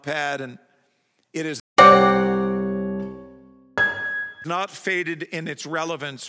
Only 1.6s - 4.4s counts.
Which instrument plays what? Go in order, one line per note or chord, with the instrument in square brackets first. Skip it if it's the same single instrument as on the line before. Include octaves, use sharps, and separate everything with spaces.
[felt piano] C2 C#5 [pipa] C4 D5 F#5
[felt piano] G#6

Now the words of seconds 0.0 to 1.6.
pad, and it has